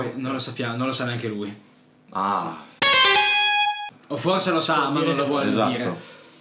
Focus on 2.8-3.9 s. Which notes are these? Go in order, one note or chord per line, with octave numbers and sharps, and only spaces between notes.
C#5
C5
G4
G#5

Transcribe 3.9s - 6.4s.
O forse lo sa ma non lo vuole esatto. dire.